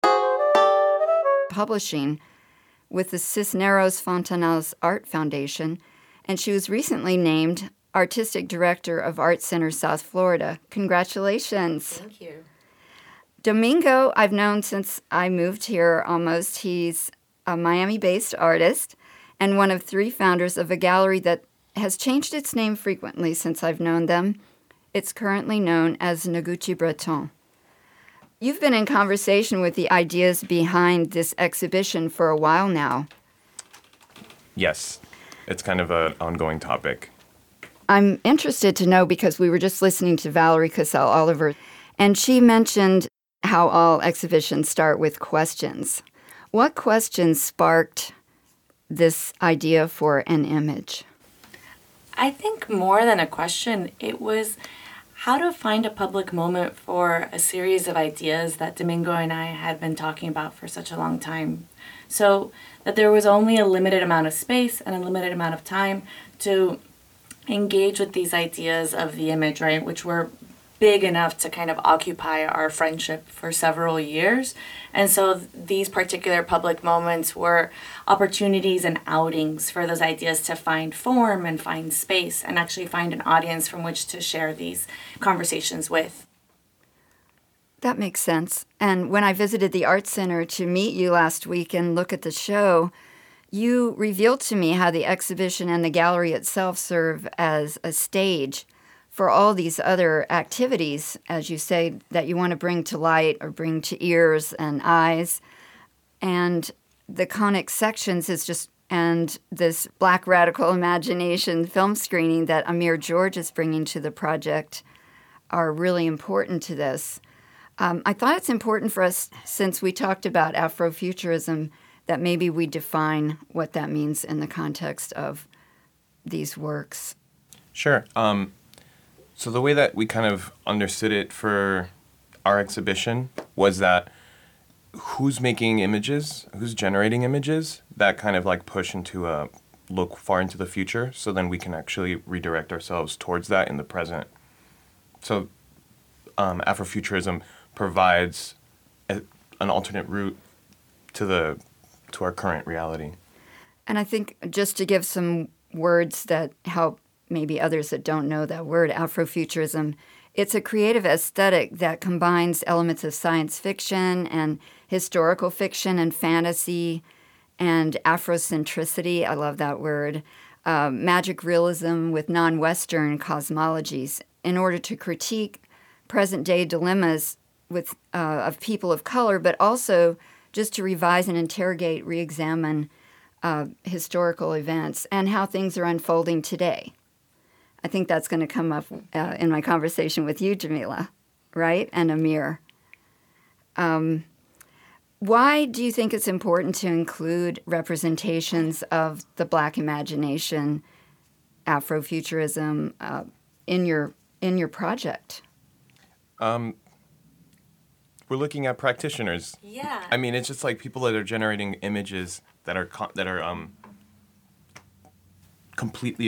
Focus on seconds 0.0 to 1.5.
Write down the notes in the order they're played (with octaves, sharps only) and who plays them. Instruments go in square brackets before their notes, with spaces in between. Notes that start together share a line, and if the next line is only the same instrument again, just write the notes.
[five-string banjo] F#4 G#4 [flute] C5
[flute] C5
D5
[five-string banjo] G4 A4
[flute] D#5
E5
C#5